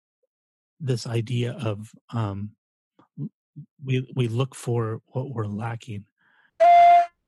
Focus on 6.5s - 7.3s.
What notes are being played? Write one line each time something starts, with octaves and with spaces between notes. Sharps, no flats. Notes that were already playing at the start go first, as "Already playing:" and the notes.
E5
F5